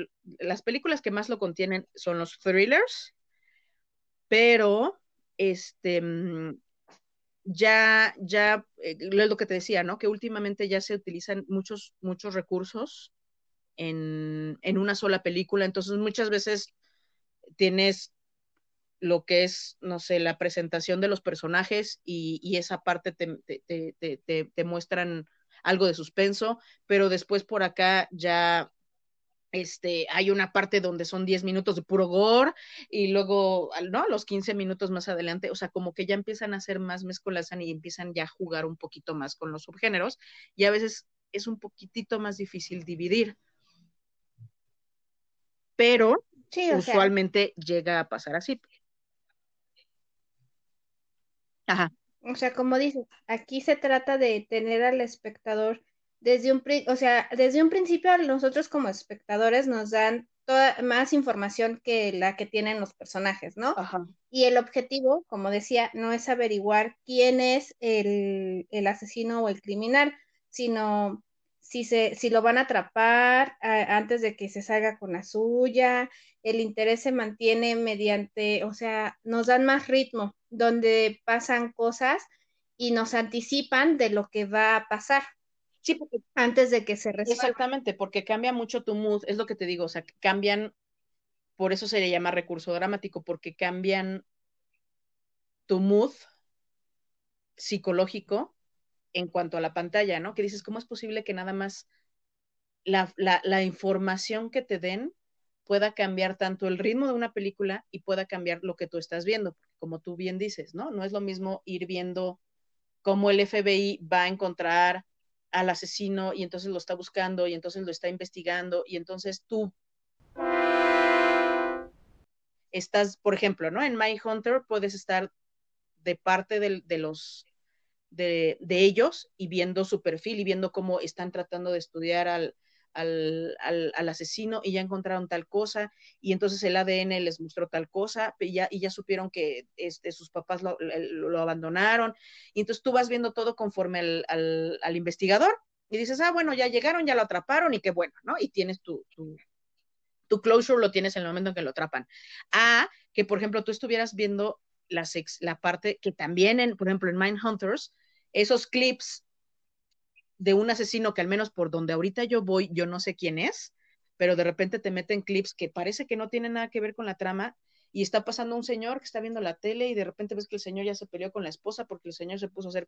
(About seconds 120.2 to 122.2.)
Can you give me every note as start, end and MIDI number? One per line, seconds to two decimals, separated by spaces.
120.38 121.83 60
120.38 121.83 64
120.38 121.83 65
120.38 121.83 67
120.38 121.83 71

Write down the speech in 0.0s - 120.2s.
las películas que más lo contienen son los thrillers, pero este mm, ya, ya, eh, es lo que te decía, ¿no? Que últimamente ya se utilizan muchos, muchos recursos en, en una sola película, entonces muchas veces tienes lo que es, no sé, la presentación de los personajes y, esa parte te, muestran algo de suspenso, pero después por acá ya este, hay una parte donde son 10 minutos de puro gore y luego, ¿no? Los 15 minutos más adelante, o sea, como que ya empiezan a hacer más mezcolas y empiezan ya a jugar un poquito más con los subgéneros y a veces es un poquitito más difícil dividir. Pero usualmente llega a pasar así. O sea, como dices, aquí se trata de tener al espectador desde un, o sea, desde un principio nosotros como espectadores nos dan toda, más información que la que tienen los personajes, ¿no? Y el objetivo, como decía, no es averiguar quién es el, asesino o el criminal, sino si, se, si lo van a atrapar antes de que se salga con la suya, el interés se mantiene mediante, o sea, nos dan más ritmo, donde pasan cosas y nos anticipan de lo que va a pasar. Sí, porque antes de que se resuelva. Exactamente, porque cambia mucho tu mood, es lo que te digo, o sea, cambian, por eso se le llama recurso dramático, porque cambian tu mood psicológico en cuanto a la pantalla, ¿no? Que dices, ¿cómo es posible que nada más la, información que te den pueda cambiar tanto el ritmo de una película y pueda cambiar lo que tú estás viendo? como tú bien dices, ¿no? No es lo mismo ir viendo cómo el FBI va a encontrar al asesino y entonces lo está buscando y entonces lo está investigando y entonces tú